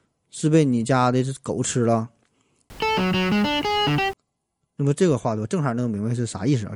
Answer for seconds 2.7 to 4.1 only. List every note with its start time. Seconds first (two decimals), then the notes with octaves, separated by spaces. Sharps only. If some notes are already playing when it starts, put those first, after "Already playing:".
2.82 A4
2.97 F#3
3.14 F#3
3.32 G#3
3.44 D4
3.65 G#4
3.87 D3
3.98 G4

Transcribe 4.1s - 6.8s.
那么这个话，我正常能明白是啥意思啊？